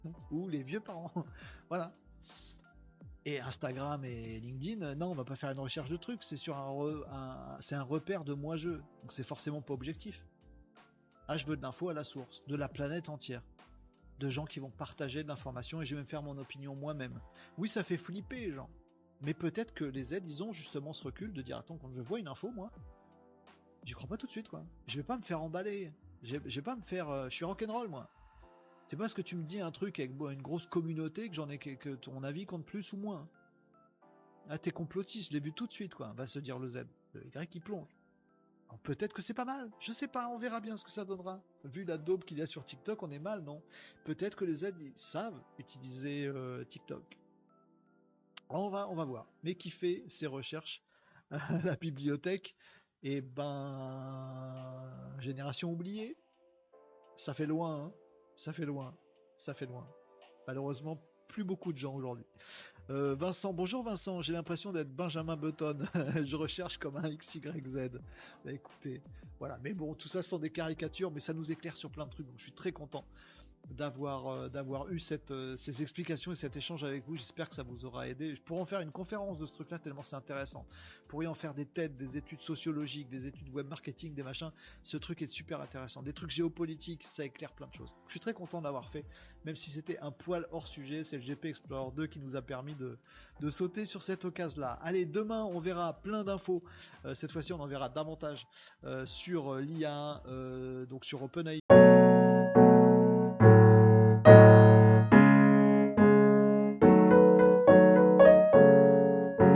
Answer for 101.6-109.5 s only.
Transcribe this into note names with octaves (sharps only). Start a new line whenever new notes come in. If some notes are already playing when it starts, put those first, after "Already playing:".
B2 F#3 A3 C#5
B2 F#3 A3
A2 F#3 A3
A2 F#3 A3 D#5
C#3 G#3
C#3 G#3
D#3 F#3 A3 A4
B4
B4
D#3 F#3 A3 C#5
B4
C#5
D#5
C#3 F#3 A3 C#5
C#3 F#3 A3